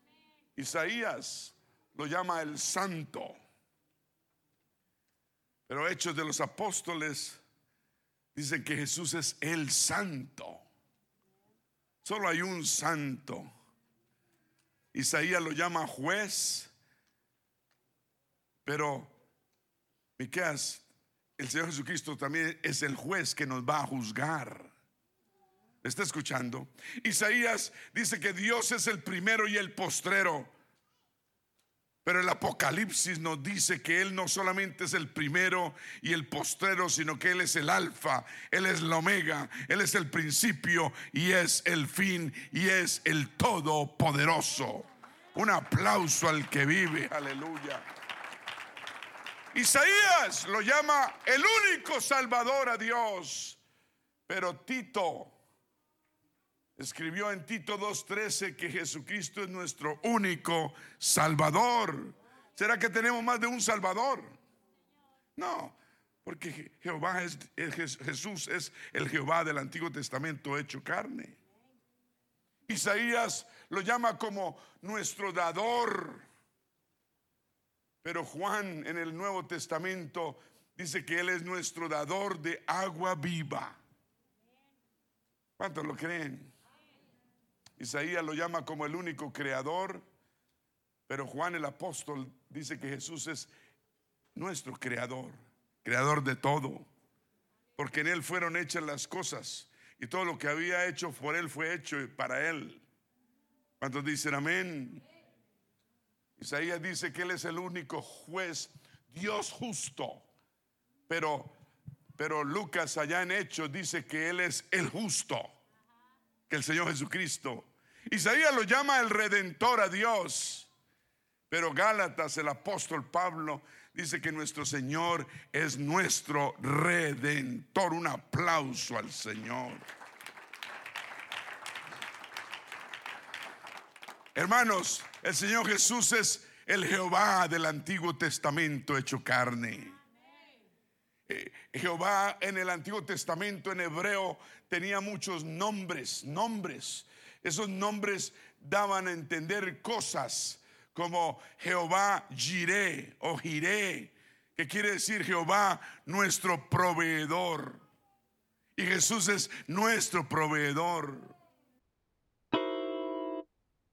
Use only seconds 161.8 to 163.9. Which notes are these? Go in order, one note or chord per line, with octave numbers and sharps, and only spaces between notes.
D#4 E4 F#4 A#4 C5